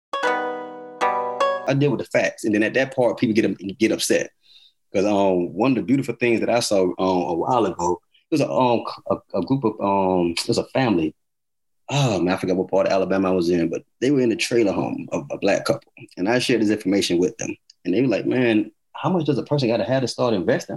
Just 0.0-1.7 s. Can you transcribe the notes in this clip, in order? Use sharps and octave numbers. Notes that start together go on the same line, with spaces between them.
C#5
D#3 G3 B3 B4
B2 G3 B3
C#5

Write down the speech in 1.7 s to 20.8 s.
I deal with the facts. And then at that part, people get get upset. Because um, one of the beautiful things that I saw um, a while ago, it was a, um, a, a group of, um, it was a family oh man, I forgot what part of Alabama I was in, but they were in a trailer home of a black couple. And I shared this information with them. And they were like, man, how much does a person got to have to start investing?